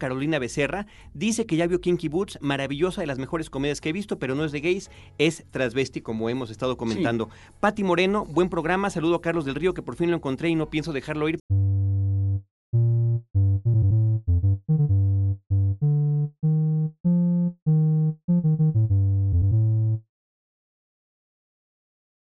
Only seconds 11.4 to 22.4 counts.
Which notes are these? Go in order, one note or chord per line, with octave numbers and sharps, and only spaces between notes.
G2
A#2
G2
A#2
A2
G2
A2
F2
G2
D#3
D3
G2
G2
D3
D#3
F3
D#3
F3
D#3
D#3
A2
G2
F2
G2
A2